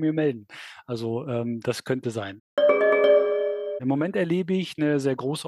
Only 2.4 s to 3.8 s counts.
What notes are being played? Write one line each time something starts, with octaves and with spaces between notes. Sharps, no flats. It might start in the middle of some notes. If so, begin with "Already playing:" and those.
D5
G#4
D#5
G#4
D5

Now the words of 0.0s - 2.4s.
mir melden. Also ähm, das könnte sein.